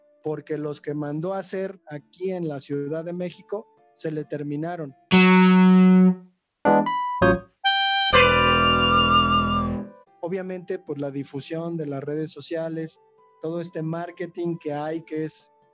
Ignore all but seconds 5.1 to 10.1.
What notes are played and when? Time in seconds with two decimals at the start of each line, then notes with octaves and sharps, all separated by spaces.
5.12 F#3
6.65 E3 G#3 B3 D4
6.86 B5
7.21 A1 F#3 F4 C#5 D#6 G6
7.64 G5
8.13 E1 B4 C5 D5 D6 F6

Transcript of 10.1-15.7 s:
Obviamente, por la difusión de las redes sociales, todo este marketing que hay, que es